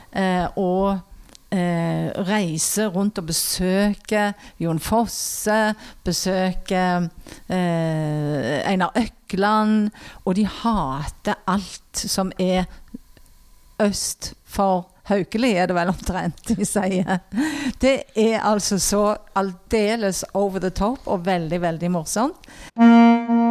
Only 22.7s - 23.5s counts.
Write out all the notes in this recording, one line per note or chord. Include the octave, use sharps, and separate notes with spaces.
A#3
A#3